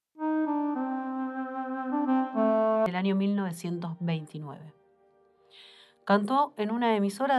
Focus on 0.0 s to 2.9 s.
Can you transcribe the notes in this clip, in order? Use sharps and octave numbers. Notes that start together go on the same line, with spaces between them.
D#4
D4
C4
D4
C4
A3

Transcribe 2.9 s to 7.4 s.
el año 1929. Cantó en una emisora